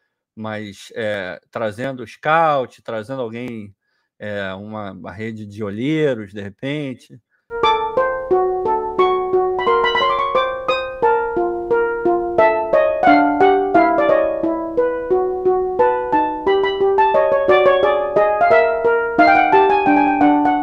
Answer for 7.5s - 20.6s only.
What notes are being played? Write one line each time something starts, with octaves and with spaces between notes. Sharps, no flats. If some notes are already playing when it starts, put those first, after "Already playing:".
Already playing: A#4
A4 D6
C5
F#4
A4
F#4 C#6
F#4
B5
A#4 C6
B5
B5
C#5 C6
D6
C#6
C5 D6
C5 D#6
A#4 A5
F4
A#4
F4
A4 E5
C#5 D#5
F#5
D4 F5
G4 F#5
E4 F5
D5
C#5 D#5
E4
B4
F#4
F#4
B4 A5
D#4 A5
G4 B5
B5
G4
A5
C#5 D#5
C#5
F#4 D5
C#5
G#4 D5
G#4 D#5
F5
A#4 E5
A#4
D#4 F5
G5
F#5
G4 A5
G#5
D4 G5
G#5
G5
D4 F#5
F#5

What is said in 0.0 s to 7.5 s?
mas é, trazendo scout, trazendo alguém, é, uma, uma rede de olheiros, de repente,